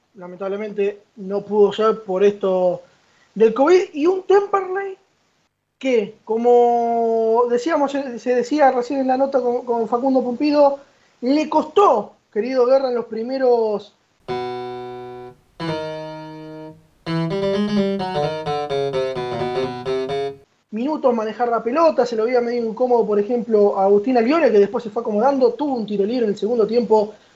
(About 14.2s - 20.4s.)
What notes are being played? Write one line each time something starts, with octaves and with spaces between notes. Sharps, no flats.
B2
E3
D#3
E3
G3
G3
G#3
G#3
G3
F#3
D3
D#3
D3
C#3
C3
B2
A#2
B2
C3
B2
C3
C#3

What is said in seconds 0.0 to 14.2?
Lamentablemente no pudo ser por esto del COVID. Y un Temperley que, como decíamos, se decía recién en la nota con, Facundo Pumpido, le costó, querido Guerra, en los primeros